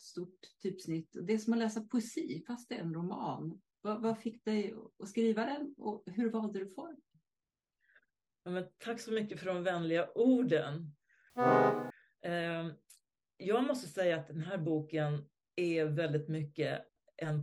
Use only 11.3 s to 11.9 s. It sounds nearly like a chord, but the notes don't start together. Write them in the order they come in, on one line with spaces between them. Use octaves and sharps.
B3 C3 D#3 G#3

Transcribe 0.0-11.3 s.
stort typsnitt. Det är som att läsa poesi fast det är en roman. Vad, vad fick dig att skriva den och hur valde du form? Ja, tack så mycket för de vänliga orden.